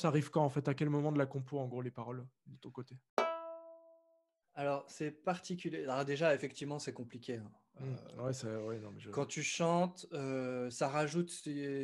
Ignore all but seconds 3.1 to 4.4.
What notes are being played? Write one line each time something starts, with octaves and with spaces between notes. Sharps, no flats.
E4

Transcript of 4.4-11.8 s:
Alors c'est particulier, alors déjà effectivement c'est compliqué. Hein. Mmh. Euh, quand tu chantes, euh, ça rajoute